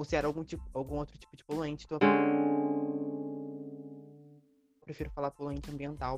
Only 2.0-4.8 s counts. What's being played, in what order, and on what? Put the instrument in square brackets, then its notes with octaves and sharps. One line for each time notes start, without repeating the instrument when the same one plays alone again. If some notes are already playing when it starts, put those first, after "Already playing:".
[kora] D3 G#3 C4 C#4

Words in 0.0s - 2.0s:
se era algum, tipo, algum outro tipo de poluente, então eu